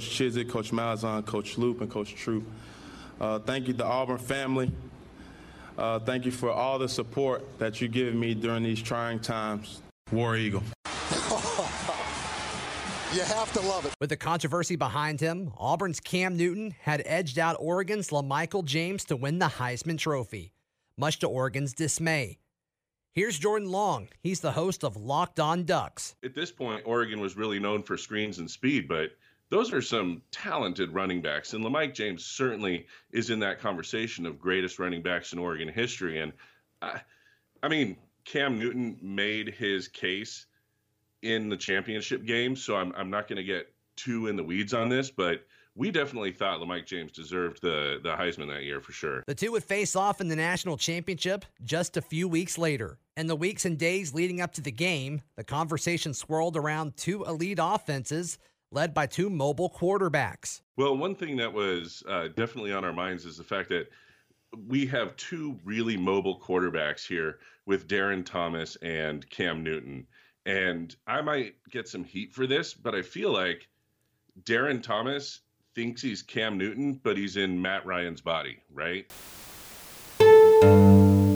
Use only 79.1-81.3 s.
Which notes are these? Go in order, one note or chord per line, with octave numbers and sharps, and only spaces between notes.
A4
G2